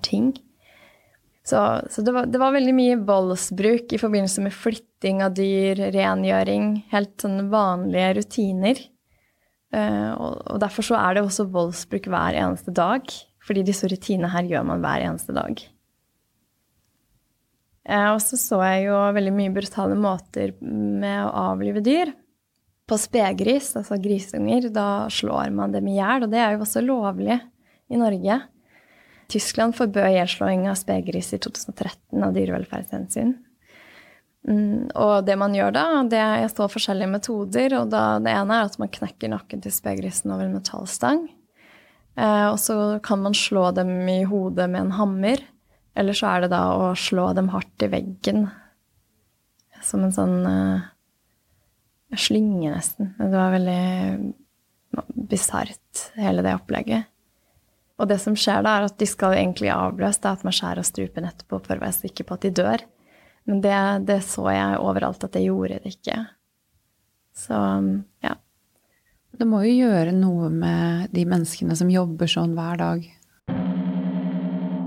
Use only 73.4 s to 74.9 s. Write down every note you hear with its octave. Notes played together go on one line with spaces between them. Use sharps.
F3 F#3 C4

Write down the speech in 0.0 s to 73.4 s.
ting. Så, så det, var, det, var, veldig mye voldsbruk i forbindelse med flytting av dyr, rengjøring, helt sånne vanlige rutiner. Uh, og, og, derfor så er det også voldsbruk hver eneste dag. Fordi disse rutinene her gjør man hver eneste dag. Uh, og så så jeg jo veldig mye brutale måter med å avlive dyr. På spegris, altså grisunger, da slår man dem i hjel. Og det er jo også lovlig i Norge. Tyskland forbød gjenslåing av spegris i 2013 av dyrevelferdshensyn. Mm, og det man gjør da, det står forskjellige metoder. og da, Det ene er at man knekker nakken til spegrisen over en metallstang. Eh, og så kan man slå dem i hodet med en hammer. Eller så er det da å slå dem hardt i veggen. Som en sånn uh, slynge, nesten. Det var veldig bisart, hele det opplegget. Og det som skjer da, er at de skal egentlig avløse at man skjærer av strupen etterpå for å være sikker på at de dør. Men det, det, så jeg overalt at det gjorde det ikke. Så ja. Det må jo gjøre noe med de menneskene som jobber sånn hver dag